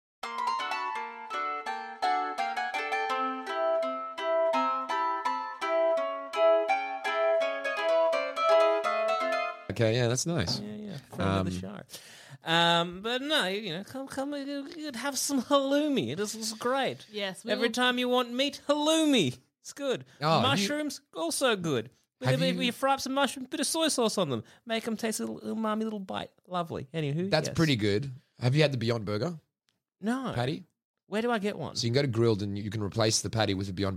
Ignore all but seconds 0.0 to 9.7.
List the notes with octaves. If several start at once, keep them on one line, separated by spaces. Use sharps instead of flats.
A#3 C6 D6
B5
A#5 C6
D4 F#4 A4
A5 B5
A#3
D4 F#4 A4
A#3 G5 A5
D4 F#4 A4 F#5 G#5
A#3 F5 G5
F#5 G#5
D4 F#4 A4 G5 A5
G5 A5
C4
E4 G4
C4
E4 G4
C4 G#5 A#5
E4 G4 A5 B5
C4 A5 B5
E4 G4
C#4
E4 G#4
C#4 G5 A5
E4 G#4 G5 A5
C#4 C#5 D#5
C#5 D#5
E4 G#4
B4 C#5
C#4 C5 D5
D5 E5
E4 G#4
D#5 F5
A3 D#5 F5
E5 F#5
C4 F4
D#5 F5